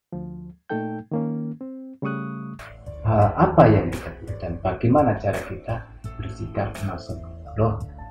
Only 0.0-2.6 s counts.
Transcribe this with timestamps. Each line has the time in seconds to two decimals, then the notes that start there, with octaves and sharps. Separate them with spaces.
0.12 D2 F3
0.69 A#2 A3 D#4 A4 G5 G6
1.11 D#3 A#3 C#4
1.61 C4
2.02 C#3 G3 A3 C#6 D#6 F#6